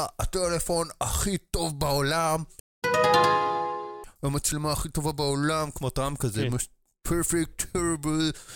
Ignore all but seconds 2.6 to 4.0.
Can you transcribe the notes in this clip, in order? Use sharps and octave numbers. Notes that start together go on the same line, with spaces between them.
B4
D#5
G#4
F4
G#4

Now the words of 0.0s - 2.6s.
הטלפון הכי טוב בעולם,